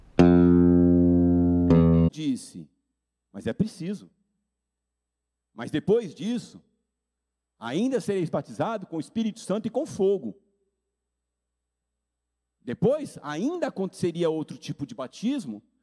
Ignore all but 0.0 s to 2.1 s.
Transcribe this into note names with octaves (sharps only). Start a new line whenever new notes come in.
F2
E2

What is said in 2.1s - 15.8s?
disse: Mas é preciso. Mas depois disso, ainda sereis batizado com o Espírito Santo e com fogo. Depois, ainda aconteceria outro tipo de batismo,